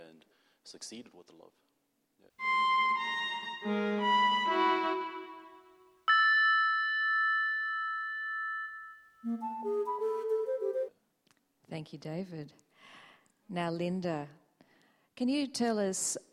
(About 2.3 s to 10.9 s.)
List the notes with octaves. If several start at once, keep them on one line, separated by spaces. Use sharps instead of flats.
C6
A#5
G#3 A#4
B5
E4 F#4
E6 A6
A#3
A5
G#4
B5
A4
A4
C5
G4
C5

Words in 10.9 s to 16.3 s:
Thank you, David. Now, Linda, can you tell us